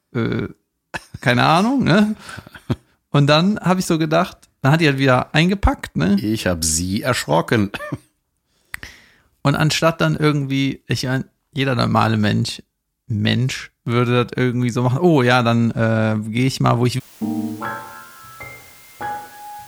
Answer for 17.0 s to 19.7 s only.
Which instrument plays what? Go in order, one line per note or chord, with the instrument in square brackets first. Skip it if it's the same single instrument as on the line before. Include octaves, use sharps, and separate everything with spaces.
[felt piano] A2 A#3 D#4 G5
A5 C6 E6 F6 G6 G#6
C7
G#5 F#6 G#6